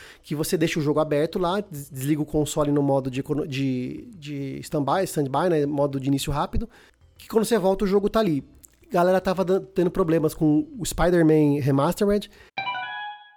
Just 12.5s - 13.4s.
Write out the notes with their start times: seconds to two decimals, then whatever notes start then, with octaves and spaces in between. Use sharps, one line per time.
12.58 G5
12.66 B5
12.75 F#5
12.83 G#5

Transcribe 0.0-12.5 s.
que você deixa o jogo aberto lá, desliga o console no modo de, de, de standby, standby, né, modo de início rápido, que quando você volta o jogo tá ali. A galera tava tendo problemas com o Spider-Man Remastered